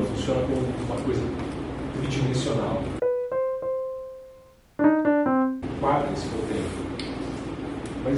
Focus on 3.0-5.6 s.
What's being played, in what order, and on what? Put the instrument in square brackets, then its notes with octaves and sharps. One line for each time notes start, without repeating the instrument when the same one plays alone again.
[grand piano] B4
C5
C5
D4
D#4
D4
C4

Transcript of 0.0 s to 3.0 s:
funciona como uma coisa tridimensional,